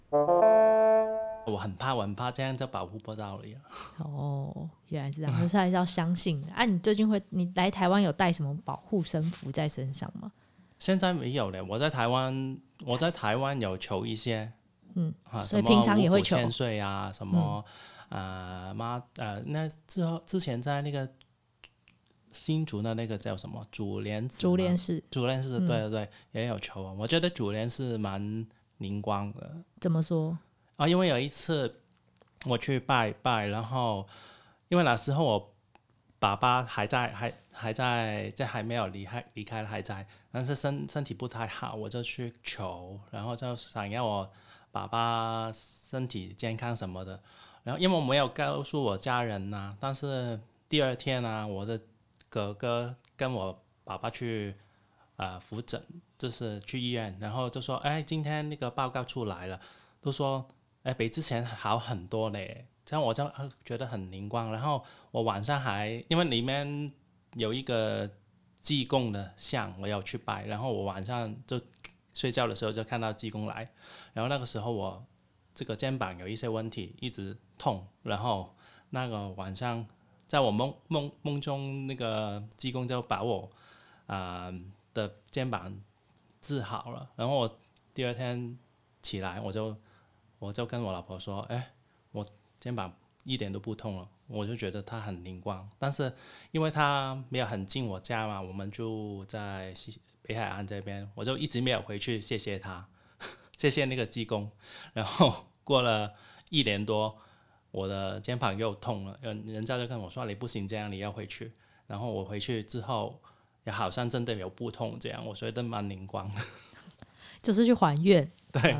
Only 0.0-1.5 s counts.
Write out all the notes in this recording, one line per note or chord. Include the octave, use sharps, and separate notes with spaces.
D3
F3
A3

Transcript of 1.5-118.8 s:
我很怕，我很怕，这样就保护不到你了。哦，原来是这样，可是还是要相信的。啊，你最近会，你来台湾有带什么保护身符在身上吗？现在没有了。我在台湾，我在台湾有求一些，嗯，啊、所以平常也会求千岁啊，什么，呃，妈，呃，那之后之前在那个新竹的那个叫什么珠莲寺，珠莲寺，珠莲寺，对对对，也有求啊。我觉得主联是蛮灵光的。怎么说？啊，因为有一次我去拜拜，然后因为那时候我爸爸还在，还。还在，这还没有离开，离开还在，但是身身体不太好，我就去求，然后就想要我爸爸身体健康什么的。然后因为我没有告诉我家人呐、但是第二天呢、啊，我的哥哥跟我爸爸去啊复诊，就是去医院，然后就说，哎，今天那个报告出来了，都说，哎，比之前好很多嘞，这样我就觉得很灵光。然后我晚上还因为里面。有一个济公的像，我要去拜，然后我晚上就睡觉的时候就看到济公来，然后那个时候我这个肩膀有一些问题，一直痛，然后那个晚上在我梦梦梦中，那个济公就把我啊、的肩膀治好了。然后我第二天起来，我就我就跟我老婆说：“哎，我肩膀一点都不痛了。”我就觉得它很灵光。但是因为它没有很近我家嘛，我们住在西北海岸这边，我就一直没有回去谢谢他，谢谢那个技工。然后过了一年多。我的肩膀又痛了，人人家就跟我说，你不行这样，你要回去。然后我回去之后，也好像真的有不痛这样，我觉得蛮灵光的。就是去还愿， 对，